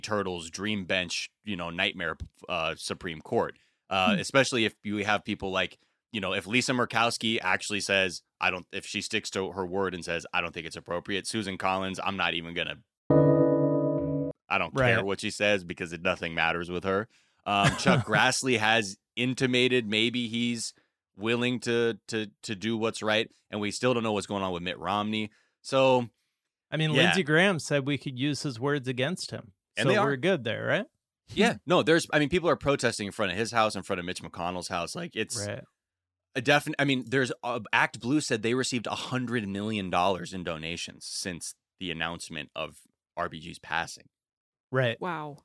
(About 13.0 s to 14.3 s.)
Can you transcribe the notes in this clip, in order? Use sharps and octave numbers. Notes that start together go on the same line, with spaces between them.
D3 C#4 E4 B4 D5 D#5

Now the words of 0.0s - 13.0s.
Turtles' dream bench, you know, nightmare uh, Supreme Court. Uh, Especially if you have people like, you know, if Lisa Murkowski actually says, I don't, if she sticks to her word and says, I don't think it's appropriate, Susan Collins, I'm not even gonna,